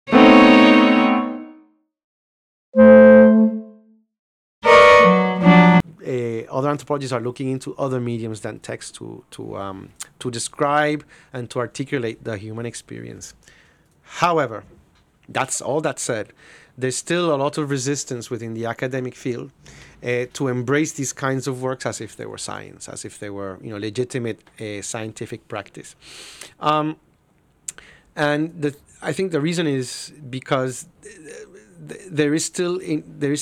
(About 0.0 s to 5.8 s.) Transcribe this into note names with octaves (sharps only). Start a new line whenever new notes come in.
A3 B3 C4 D#4 C#5
A3 C5
A#4 B4 D5 D#5 C#6
F#3
F3 F#3 D4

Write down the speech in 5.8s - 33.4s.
uh, other anthropologists are looking into other mediums than text to to um, to describe and to articulate the human experience. However, that's all that said. There's still a lot of resistance within the academic field uh, to embrace these kinds of works as if they were science, as if they were you know legitimate uh, scientific practice. Um, and the, I think the reason is because th- there is still in, there is